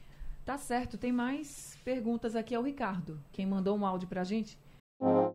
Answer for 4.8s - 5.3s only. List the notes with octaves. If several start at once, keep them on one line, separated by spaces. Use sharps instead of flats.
G#2 F3 C4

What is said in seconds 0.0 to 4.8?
Tá certo, tem mais perguntas aqui ao Ricardo, quem mandou um áudio para a gente.